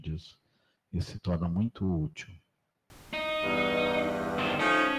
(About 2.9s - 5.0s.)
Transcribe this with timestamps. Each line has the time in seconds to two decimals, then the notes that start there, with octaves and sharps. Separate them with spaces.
3.13 D#4
3.43 E2 G2
4.39 D#3 C4
4.59 F3 A3 C#4 D#4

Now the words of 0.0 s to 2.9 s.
disso. E se torna muito útil.